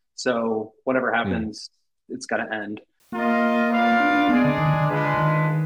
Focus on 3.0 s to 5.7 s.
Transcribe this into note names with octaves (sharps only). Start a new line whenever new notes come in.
A#3 F4 A#4 D#5
F4 B4 D5 F5
D4
D4
G#3 B3 D4 G#4 D5
D3
D#3
D3
D3
G#3 D4 F4 B4
D#3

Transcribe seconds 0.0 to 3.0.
So whatever hmm. happens, mm. it's got to end.